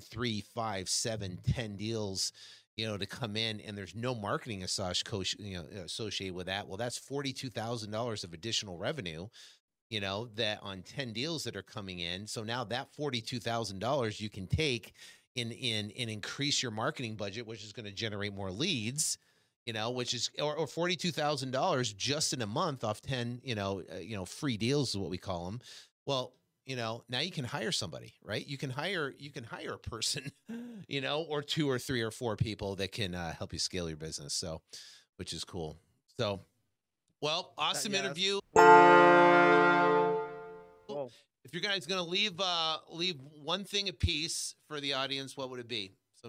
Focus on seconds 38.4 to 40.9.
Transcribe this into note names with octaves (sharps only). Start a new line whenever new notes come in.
D3 F3 A4 A5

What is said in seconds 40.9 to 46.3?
cool. if you're guys going to leave uh leave one thing apiece for the audience what would it be so